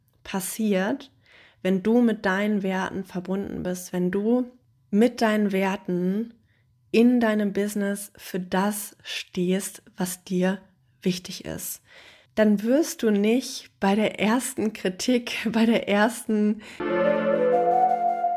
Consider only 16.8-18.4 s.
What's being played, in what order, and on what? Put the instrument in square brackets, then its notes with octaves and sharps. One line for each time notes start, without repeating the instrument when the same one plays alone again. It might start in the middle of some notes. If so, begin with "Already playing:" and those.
Already playing: [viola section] F3 A3 D4 F4 A4
[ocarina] C#5
D5
C#5
B4
F5
F#5
F5
F5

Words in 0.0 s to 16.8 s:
passiert, wenn du mit deinen Werten verbunden bist, wenn du mit deinen Werten in deinem Business für das stehst, was dir wichtig ist dann wirst du nicht bei der ersten Kritik, bei der ersten